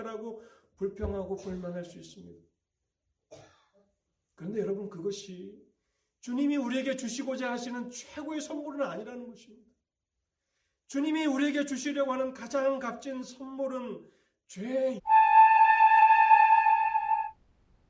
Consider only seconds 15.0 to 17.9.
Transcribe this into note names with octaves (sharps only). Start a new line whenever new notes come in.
G#5 A5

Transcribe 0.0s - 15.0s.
라고 불평하고 불만할 수 있습니다. 그런데 여러분 그것이 주님이 우리에게 주시고자 하시는 최고의 선물은 아니라는 것입니다. 주님이 우리에게 주시려고 하는 가장 값진 선물은 죄